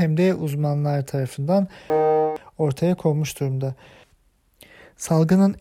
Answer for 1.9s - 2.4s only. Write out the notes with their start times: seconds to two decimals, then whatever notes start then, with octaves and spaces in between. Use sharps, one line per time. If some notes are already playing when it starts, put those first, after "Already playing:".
Already playing: D#3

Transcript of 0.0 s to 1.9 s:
hem de uzmanlar tarafından